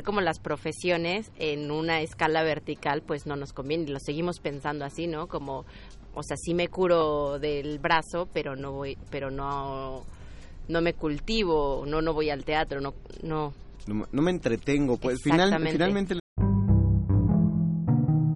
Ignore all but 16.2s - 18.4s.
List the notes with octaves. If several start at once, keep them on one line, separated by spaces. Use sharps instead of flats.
G#1 C3 G3
C2 G2 E3
A1 G2
E3 F3 G#3
B2 D3 A#3
D#3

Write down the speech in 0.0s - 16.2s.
como las profesiones en una escala vertical, pues no nos conviene. Lo seguimos pensando así, ¿no? Como, o sea, sí me curo del brazo, pero no voy, pero no, no me cultivo, no, no voy al teatro, no, no. No, me- no me entretengo. Pues final- finalmente el,